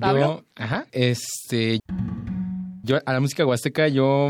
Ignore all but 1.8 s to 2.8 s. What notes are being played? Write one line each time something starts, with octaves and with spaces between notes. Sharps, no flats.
F#3
A#2
F2
G#2
F#3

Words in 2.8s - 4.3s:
yo a la música huasteca yo